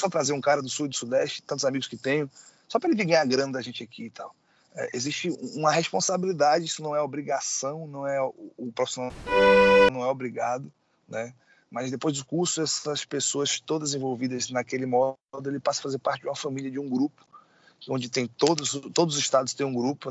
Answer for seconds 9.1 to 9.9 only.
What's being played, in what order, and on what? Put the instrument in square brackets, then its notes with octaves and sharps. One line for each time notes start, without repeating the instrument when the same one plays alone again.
[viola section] G3 D4 B4